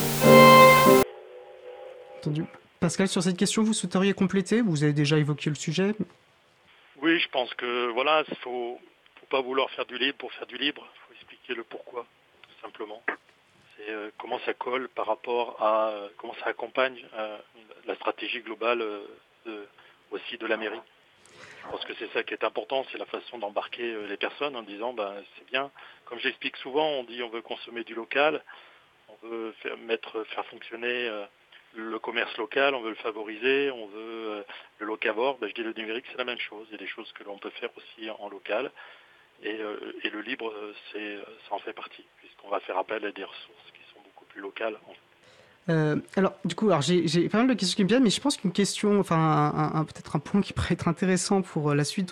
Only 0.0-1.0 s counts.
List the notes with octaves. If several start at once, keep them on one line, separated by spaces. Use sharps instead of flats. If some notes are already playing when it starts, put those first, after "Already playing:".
Already playing: D3 G3 A#3
D3 G3 A#3 C5
G3 C4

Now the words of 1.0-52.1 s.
Entendu. Pascal, sur cette question, vous souhaiteriez compléter? Vous avez déjà évoqué le sujet Oui, je pense que voilà, il faut, faut pas vouloir faire du libre pour faire du libre. Il faut expliquer le pourquoi, tout simplement. C'est comment ça colle par rapport à comment ça accompagne la stratégie globale de, aussi de la mairie. Je pense que c'est ça qui est important, c'est la façon d'embarquer euh, les personnes en disant ben, c'est bien. Comme j'explique souvent, on dit on veut consommer du local, on veut faire, mettre, faire fonctionner euh, le commerce local, on veut le favoriser, on veut euh, le locavore. Ben, je dis le numérique, c'est la même chose. Il y a des choses que l'on peut faire aussi en local. Et, le libre, ça en fait partie, puisqu'on va faire appel à des ressources qui sont beaucoup plus locales. Euh, alors, du coup, alors j'ai pas mal de questions qui me viennent, mais je pense qu'une question, enfin, peut-être un point qui pourrait être intéressant pour euh, la suite